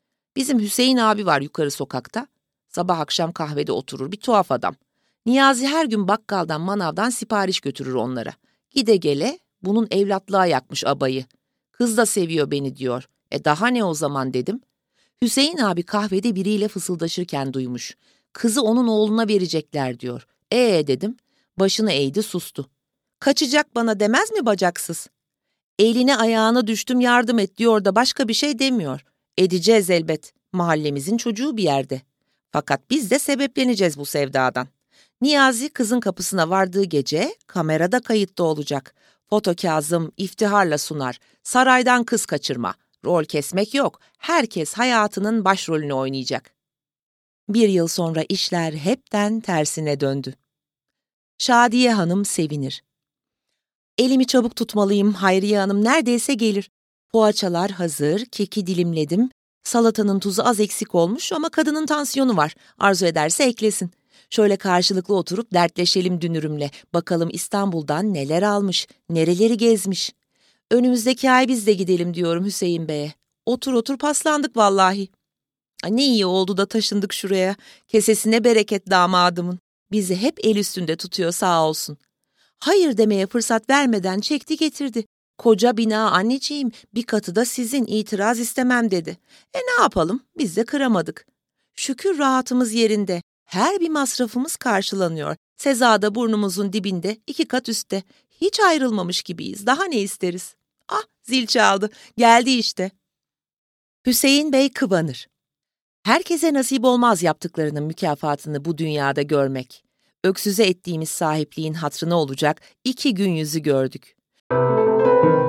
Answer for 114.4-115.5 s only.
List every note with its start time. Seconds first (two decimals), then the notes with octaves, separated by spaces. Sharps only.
114.50 C3 B4
114.68 A3
114.77 A4
114.87 C3
114.99 C5
115.05 C4 B4
115.23 D#3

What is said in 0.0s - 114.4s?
Bizim Hüseyin abi var yukarı sokakta. Sabah akşam kahvede oturur bir tuhaf adam. Niyazi her gün bakkaldan manavdan sipariş götürür onlara. Gide gele bunun evlatlığa yakmış abayı. Kız da seviyor beni diyor. E daha ne o zaman dedim. Hüseyin abi kahvede biriyle fısıldaşırken duymuş. Kızı onun oğluna verecekler diyor. Ee dedim. Başını eğdi sustu. Kaçacak bana demez mi bacaksız? Eline ayağına düştüm yardım et diyor da başka bir şey demiyor. Edeceğiz elbet. Mahallemizin çocuğu bir yerde. Fakat biz de sebepleneceğiz bu sevdadan. Niyazi kızın kapısına vardığı gece kamerada kayıtta olacak. Foto Kazım iftiharla sunar. Saraydan kız kaçırma. Rol kesmek yok. Herkes hayatının başrolünü oynayacak. Bir yıl sonra işler hepten tersine döndü. Şadiye Hanım sevinir. Elimi çabuk tutmalıyım, Hayriye Hanım neredeyse gelir. Poğaçalar hazır, keki dilimledim. Salatanın tuzu az eksik olmuş ama kadının tansiyonu var. Arzu ederse eklesin. Şöyle karşılıklı oturup dertleşelim dünürümle. Bakalım İstanbul'dan neler almış, nereleri gezmiş. Önümüzdeki ay biz de gidelim diyorum Hüseyin Bey'e. Otur otur paslandık vallahi. Ne iyi oldu da taşındık şuraya. Kesesine bereket damadımın. Bizi hep el üstünde tutuyor sağ olsun. Hayır demeye fırsat vermeden çekti getirdi. Koca bina anneciğim, bir katı da sizin itiraz istemem dedi. E ne yapalım, biz de kıramadık. Şükür rahatımız yerinde. Her bir masrafımız karşılanıyor. Sezada burnumuzun dibinde, iki kat üstte. Hiç ayrılmamış gibiyiz. Daha ne isteriz? Ah, zil çaldı. Geldi işte. Hüseyin Bey kıvanır. Herkese nasip olmaz yaptıklarının mükafatını bu dünyada görmek. Öksüze ettiğimiz sahipliğin hatrına olacak iki gün yüzü gördük.